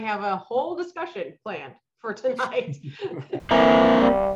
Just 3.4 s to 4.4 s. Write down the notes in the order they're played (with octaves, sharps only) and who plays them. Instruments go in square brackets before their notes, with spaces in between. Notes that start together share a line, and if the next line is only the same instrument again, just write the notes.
[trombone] E3 [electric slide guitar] A#3 C4 A#5
[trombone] G3